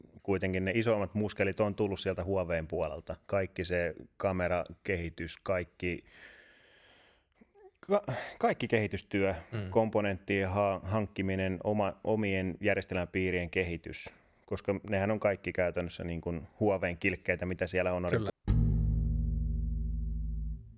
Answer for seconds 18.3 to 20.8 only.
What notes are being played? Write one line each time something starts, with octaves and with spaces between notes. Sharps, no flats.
A1 D#2